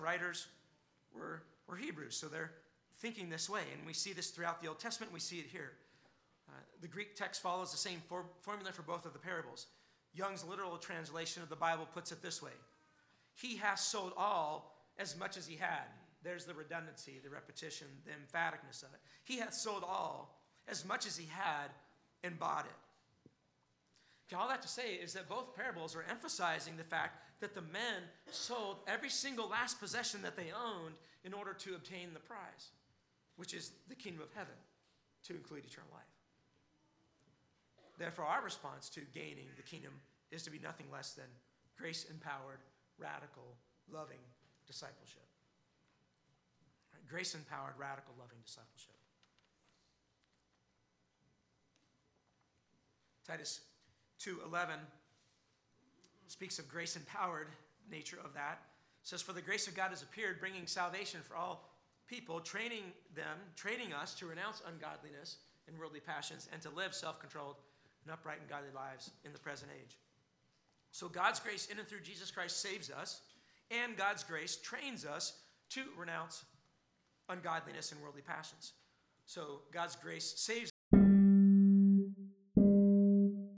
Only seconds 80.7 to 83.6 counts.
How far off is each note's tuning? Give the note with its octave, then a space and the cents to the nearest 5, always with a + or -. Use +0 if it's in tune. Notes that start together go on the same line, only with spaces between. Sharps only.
G3 +10
G3 +40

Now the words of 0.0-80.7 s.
writers were, were Hebrews, so they're thinking this way. And we see this throughout the Old Testament, we see it here. Uh, the Greek text follows the same for- formula for both of the parables. Young's literal translation of the Bible puts it this way He has sold all as much as he had. There's the redundancy, the repetition, the emphaticness of it. He hath sold all as much as he had and bought it. Okay, all that to say is that both parables are emphasizing the fact that the men sold every single last possession that they owned in order to obtain the prize which is the kingdom of heaven, to include eternal life. Therefore, our response to gaining the kingdom is to be nothing less than grace empowered, radical, loving discipleship. Grace empowered, radical, loving discipleship. Titus 2:11 speaks of grace empowered nature of that. It says for the grace of God has appeared bringing salvation for all people, training them, training us to renounce ungodliness and worldly passions and to live self controlled and upright and godly lives in the present age. So, God's grace in and through Jesus Christ saves us, and God's grace trains us to renounce ungodliness and worldly passions. So, God's grace saves